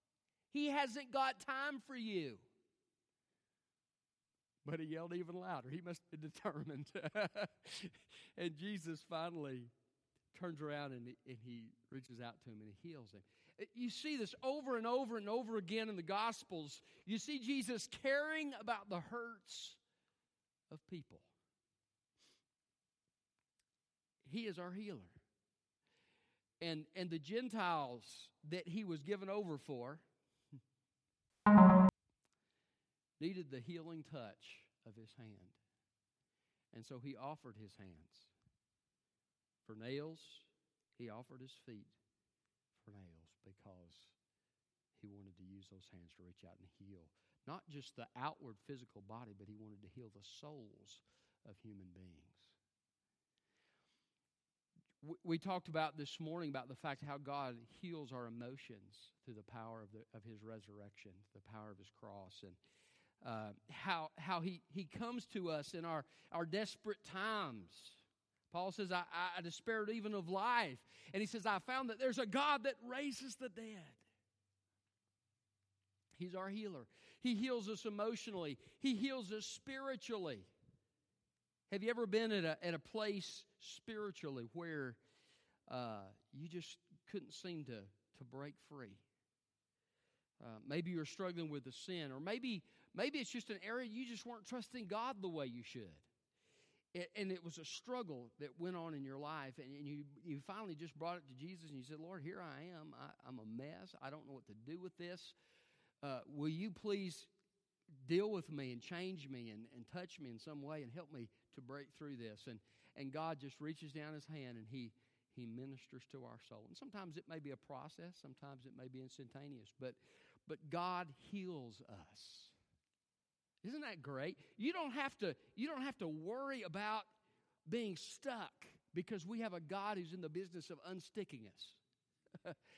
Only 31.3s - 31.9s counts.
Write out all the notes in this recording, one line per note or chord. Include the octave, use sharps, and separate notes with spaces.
G#3
F#3
F#3